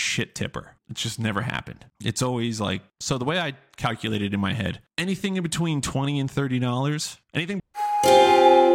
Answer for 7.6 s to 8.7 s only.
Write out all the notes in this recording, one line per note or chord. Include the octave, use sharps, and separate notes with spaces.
G#5
C4 F4 G4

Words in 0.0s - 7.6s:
shit tipper. It's just never happened. It's always like so. The way I calculated in my head, anything in between twenty and thirty dollars, anything